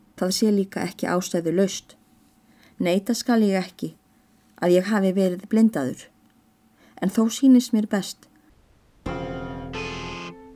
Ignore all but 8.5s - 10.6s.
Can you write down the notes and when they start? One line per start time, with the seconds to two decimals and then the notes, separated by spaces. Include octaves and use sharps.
9.06 E1 C#3 F3 C4
9.75 F3 G#4 A4